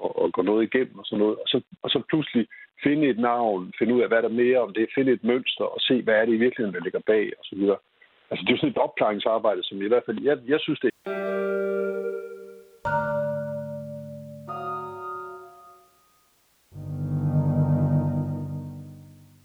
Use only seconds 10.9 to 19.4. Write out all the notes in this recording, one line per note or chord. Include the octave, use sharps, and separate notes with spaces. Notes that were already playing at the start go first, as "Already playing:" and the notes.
G3 E5
A#4
G#2 D3 A3 D5 A#5 F6 F#6
F#3 F5 D#6
G1 D#3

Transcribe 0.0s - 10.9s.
og gå noget igennem og sådan noget, og så, og så pludselig finde et navn, finde ud af, hvad der er mere om det, finde et mønster og se, hvad er det i virkeligheden, der ligger bag og så videre. Altså, det er jo sådan et opklaringsarbejde, som i hvert fald, jeg, jeg synes, det